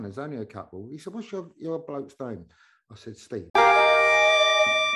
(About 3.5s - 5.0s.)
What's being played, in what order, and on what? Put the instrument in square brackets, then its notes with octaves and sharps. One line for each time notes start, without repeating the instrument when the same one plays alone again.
[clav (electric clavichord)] G4 A#4 [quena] F5 [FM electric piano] G#5 [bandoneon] D6
[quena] D#5